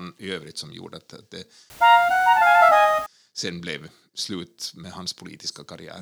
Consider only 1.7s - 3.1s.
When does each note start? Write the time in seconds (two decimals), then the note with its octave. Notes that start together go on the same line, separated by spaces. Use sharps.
1.81 F5 A#5
2.10 F#5
2.26 A#5
2.35 A5
2.41 F5 G#5
2.54 A5
2.62 E5
2.71 D#5 G#5